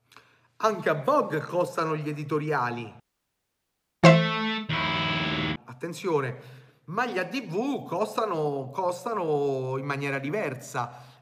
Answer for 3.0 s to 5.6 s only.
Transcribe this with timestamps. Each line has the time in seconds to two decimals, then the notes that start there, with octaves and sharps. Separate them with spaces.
4.04 E3 A3 A4 C5 E5
4.69 D#2 E4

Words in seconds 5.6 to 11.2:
Attenzione, ma gli ADV costano, costano in maniera diversa.